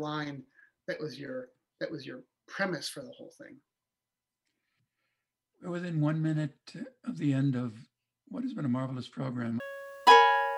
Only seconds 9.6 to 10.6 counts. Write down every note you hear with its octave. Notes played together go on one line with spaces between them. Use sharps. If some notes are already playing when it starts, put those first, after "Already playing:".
Already playing: C#5
F#4 A#4 C#5 G#5 B5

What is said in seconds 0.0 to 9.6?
line that was your that was your premise for the whole thing. We're within one minute of the end of what has been a marvelous program.